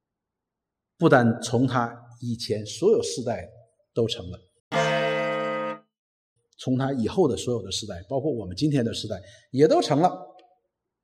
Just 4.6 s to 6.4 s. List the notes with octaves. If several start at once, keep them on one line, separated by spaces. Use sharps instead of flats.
D#3 A3 C5